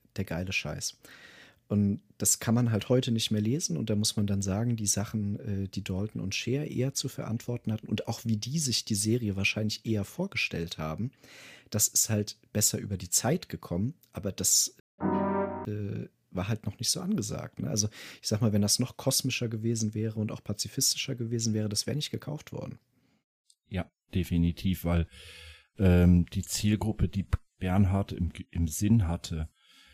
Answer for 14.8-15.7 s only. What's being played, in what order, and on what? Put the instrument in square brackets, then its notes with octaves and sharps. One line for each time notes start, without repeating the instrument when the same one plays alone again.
[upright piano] F#2 D#3 F#3 B3 [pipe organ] G3